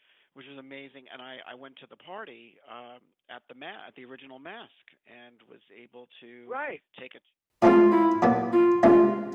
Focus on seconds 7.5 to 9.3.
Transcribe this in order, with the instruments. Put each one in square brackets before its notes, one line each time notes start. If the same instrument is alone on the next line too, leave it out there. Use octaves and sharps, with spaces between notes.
[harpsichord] A2 F3 G#3 C4 [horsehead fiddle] F4
[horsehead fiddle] E4
[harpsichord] A#2 F#3 B3
[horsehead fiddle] F4
[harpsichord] D2 C3 E3 G#3 C#4 [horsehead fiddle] F4